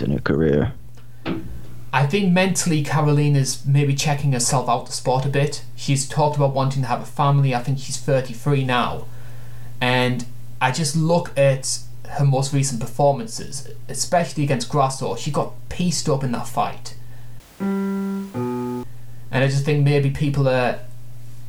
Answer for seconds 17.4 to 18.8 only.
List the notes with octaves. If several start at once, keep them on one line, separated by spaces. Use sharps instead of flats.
G3
B2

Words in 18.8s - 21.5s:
And I just think maybe people are